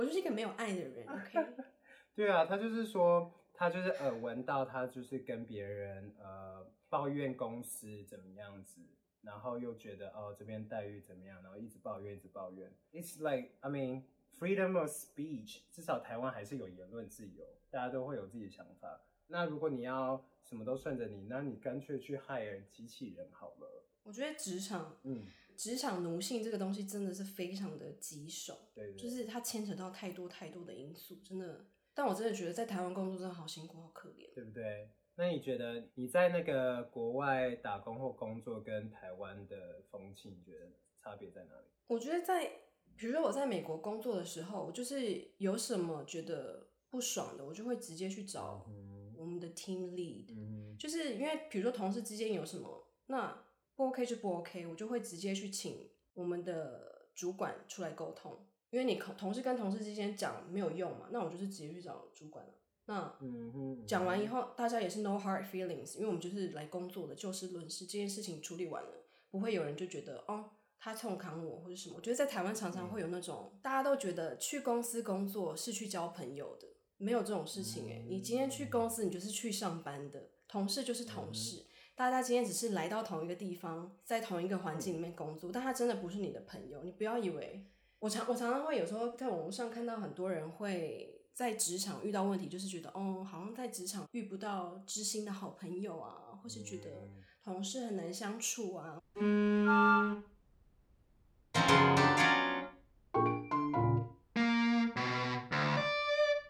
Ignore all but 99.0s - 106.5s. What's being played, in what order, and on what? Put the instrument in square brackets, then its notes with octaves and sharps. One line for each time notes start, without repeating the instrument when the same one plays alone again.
[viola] G#3
[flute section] A5 D6 F6
[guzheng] D#3 F3 C4 C#4 D#4
F#2 C#3 F3 B3 F4 C6
D4 D#4 G4 A4
F#3 C#4 F4 C#5 D5 F5
[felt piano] A#1 F4 G#4 A#4 G5 C#6
D7
D3 C6
D#1 A#2 C#3 F4 F5 B5
[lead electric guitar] A#3
B2
D2
D5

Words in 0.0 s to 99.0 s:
我就是一个没有爱的人。OK。对啊，他就是说，他就是耳闻到他就是跟别人呃抱怨公司怎么样子，然后又觉得哦这边待遇怎么样，然后一直抱怨一直抱怨。It's like I mean freedom of speech，至少台湾还是有言论自由，大家都会有自己的想法。那如果你要什么都顺着你，那你干脆去 hire 机器人好了。我觉得职场，嗯，职场奴性这个东西真的是非常的棘手，对，对，就是它牵扯到太多太多的因素，真的。但我真的觉得在台湾工作真的好辛苦，好可怜，对不对？那你觉得你在那个国外打工或工作，跟台湾的风气，你觉得差别在哪里？我觉得在，比如说我在美国工作的时候，就是有什么觉得不爽的，我就会直接去找 我们的 team lead，嗯，就是因为比如说同事之间有什么那。不 OK 就不 OK，我就会直接去请我们的主管出来沟通，因为你同事跟同事之间讲没有用嘛，那我就是直接去找主管了。那 讲完以后，大家也是 no hard feelings，因为我们就是来工作的，就事论事，这件事情处理完了，不会有人就觉得哦，他冲扛我或者什么。我觉得在台湾常常会有那种大家都觉得去公司工作是去交朋友的，没有这种事情诶，你今天去公司，你就是去上班的，同事就是同事。大家今天只是来到同一个地方，在同一个环境里面工作，但他真的不是你的朋友。你不要以为我常我常常会有时候在网络上看到很多人会在职场遇到问题，就是觉得哦，好像在职场遇不到知心的好朋友啊，或是觉得同事很难相处啊。